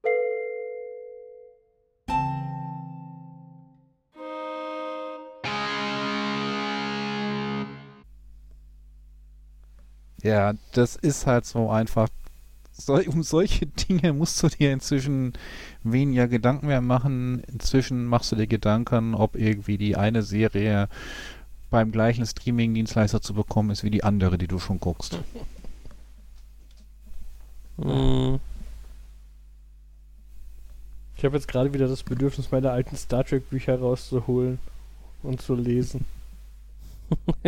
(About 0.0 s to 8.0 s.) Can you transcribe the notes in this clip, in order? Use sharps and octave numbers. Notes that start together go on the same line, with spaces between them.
A4 B4 F5 C7
C#3 E3 C4 A5
D#4 C5
C#3 G#3